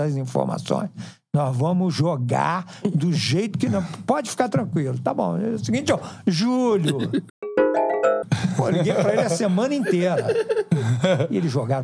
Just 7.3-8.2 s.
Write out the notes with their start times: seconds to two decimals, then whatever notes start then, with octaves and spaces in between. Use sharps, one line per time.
7.43 G#4
7.57 D#4 F4 G4 G#4 A#4 C5
7.74 D#5 E5 F#5 G#5 A5
7.90 G#4 F5
8.03 A#4 C5 C#5 E5 F#5 E6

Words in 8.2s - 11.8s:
Pô, liguei pra ele a semana inteira. E eles jogaram